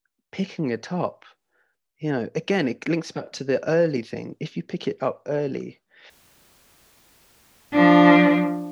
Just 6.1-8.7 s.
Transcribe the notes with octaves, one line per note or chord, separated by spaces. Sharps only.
F3 D4